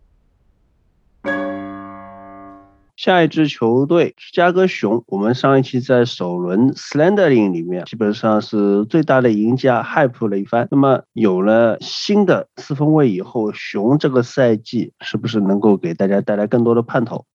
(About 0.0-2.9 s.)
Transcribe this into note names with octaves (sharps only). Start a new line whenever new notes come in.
G2 C#5 G#6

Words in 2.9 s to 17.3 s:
下一支球队芝加哥熊，我们上上一期在首。轮 Slendering 里面基本上是最大的赢家，hype 了一番。那么有了新的四分卫以后，熊这个赛季是不是能够给大家带来更多的盼头？